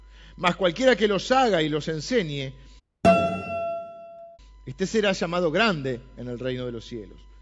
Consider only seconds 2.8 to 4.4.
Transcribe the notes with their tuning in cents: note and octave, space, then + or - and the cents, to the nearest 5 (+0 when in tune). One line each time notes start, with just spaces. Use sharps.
E5 +40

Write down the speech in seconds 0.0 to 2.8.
Mas cualquiera que los haga y los enseñe,